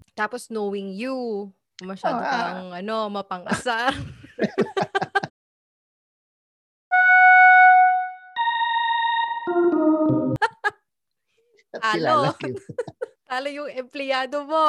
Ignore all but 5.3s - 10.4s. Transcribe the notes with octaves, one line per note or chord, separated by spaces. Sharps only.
F#5
A#5
F4
D#4
C3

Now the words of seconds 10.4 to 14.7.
At Talo. yung empleyado mo.